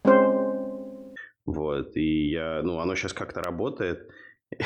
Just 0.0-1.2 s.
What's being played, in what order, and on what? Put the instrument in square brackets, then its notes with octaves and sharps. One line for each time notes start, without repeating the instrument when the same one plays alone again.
[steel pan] G#3 C4 C#4 C5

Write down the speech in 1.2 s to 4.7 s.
вот, и я, ну, оно сейчас как-то работает,